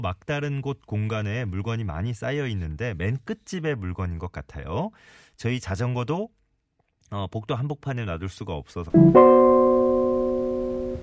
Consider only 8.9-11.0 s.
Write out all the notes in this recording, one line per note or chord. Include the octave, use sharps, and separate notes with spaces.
D3 F3 G3 E4
B3 F#4 C5 D5 C6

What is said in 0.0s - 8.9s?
막다른 곳 공간에 물건이 많이 쌓여 있는데 맨 끝집에 물건인 것 같아요. 저희 자전거도 어, 복도 한복판에 놔둘 수가 없어서